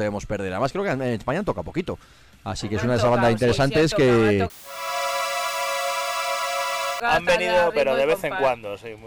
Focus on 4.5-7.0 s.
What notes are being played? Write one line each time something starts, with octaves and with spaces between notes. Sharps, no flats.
C#5 E5 F5 B5 D6 E6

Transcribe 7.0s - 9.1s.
Han venido, pero de vez en cuando, sí.